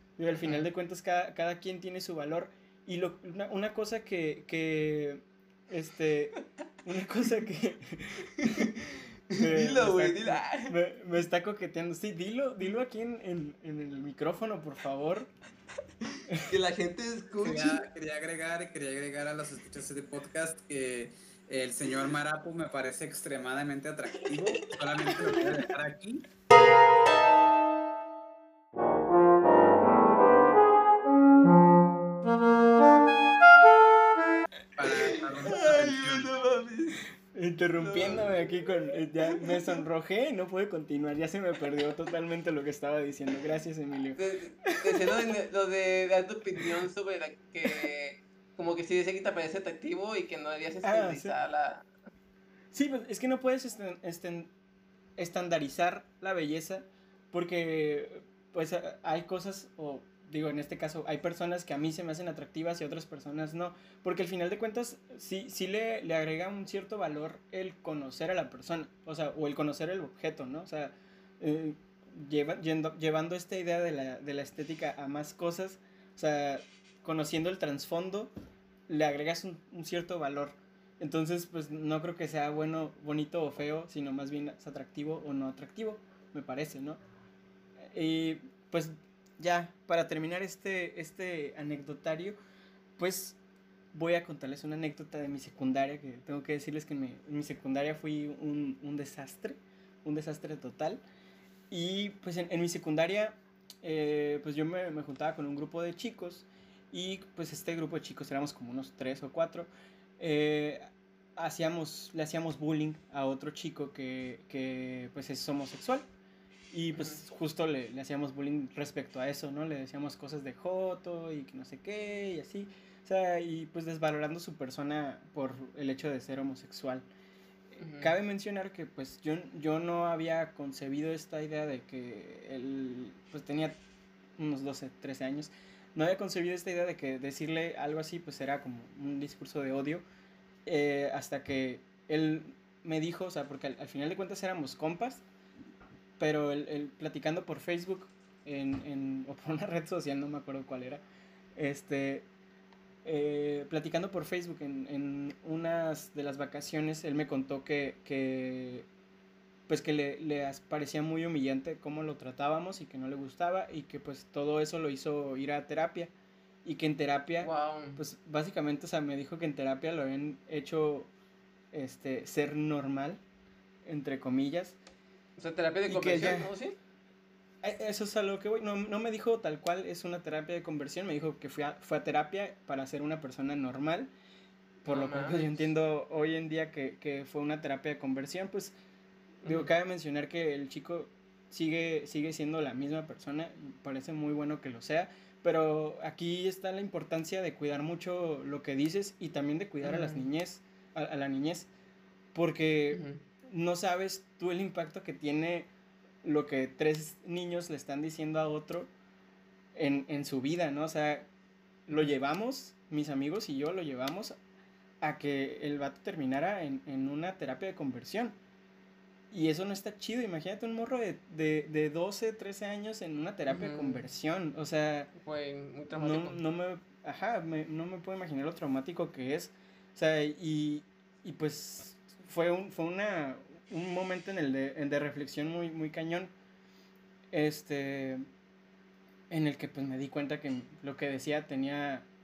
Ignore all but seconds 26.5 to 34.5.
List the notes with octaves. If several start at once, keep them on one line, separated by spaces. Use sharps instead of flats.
G#4 A#4 B4 F5
D#4 E5 A5
A#1 D#2 A#2 D#3 F#4
F3
G2 C#3 F3 A3 D#4 A#4
E2 A2 G3 A3 B3 E4
D#2 B3 D4 G4 B4 C5
G#4
C#4
F3
A#3
A#3
D4
G#5
F5
A4
E4